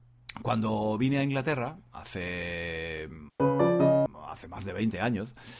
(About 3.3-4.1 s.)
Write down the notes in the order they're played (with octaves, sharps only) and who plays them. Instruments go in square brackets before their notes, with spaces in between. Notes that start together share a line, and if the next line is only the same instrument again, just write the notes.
[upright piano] C#3 B4
F3 D5
C#3 D#5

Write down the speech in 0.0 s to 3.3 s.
Cuando vine a Inglaterra, hace,